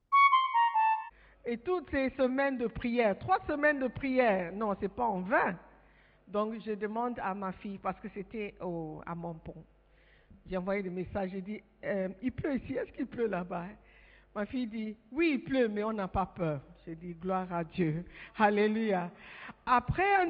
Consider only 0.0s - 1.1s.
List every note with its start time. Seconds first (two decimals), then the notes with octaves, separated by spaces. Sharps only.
0.12 C#6
0.32 C6
0.54 A#5
0.74 A5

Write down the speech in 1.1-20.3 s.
Et toutes ces semaines de prière, trois semaines de prière, non, c'est pas en vain. Donc je demande à ma fille, parce que c'était à Montpont, j'ai envoyé des messages, j'ai dit, euh, il pleut ici, est-ce qu'il pleut là-bas Ma fille dit, oui, il pleut, mais on n'a pas peur. J'ai dit, gloire à Dieu. Alléluia. Après un